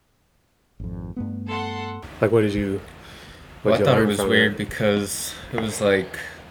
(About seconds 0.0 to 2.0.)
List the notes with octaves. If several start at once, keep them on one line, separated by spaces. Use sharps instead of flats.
G#1 F2
G2 A3 B3
A4 F#5 C6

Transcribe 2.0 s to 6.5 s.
Like what did you? Well, what'd I thought it was from weird because it was like